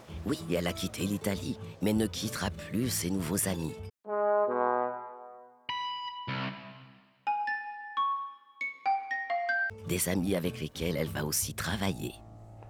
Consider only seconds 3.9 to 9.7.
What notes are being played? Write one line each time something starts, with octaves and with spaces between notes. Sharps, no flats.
G#3
B2
B5
C2
G#5
A6
C#6
C#7
G5
A#6
F5
G6